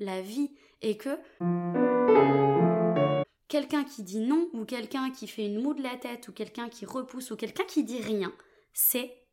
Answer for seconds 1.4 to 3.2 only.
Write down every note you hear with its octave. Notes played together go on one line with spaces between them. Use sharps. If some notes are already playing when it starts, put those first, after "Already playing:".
Already playing: F3
B3 D4
A4
C#3 G#4
F3 A3
D3 C#5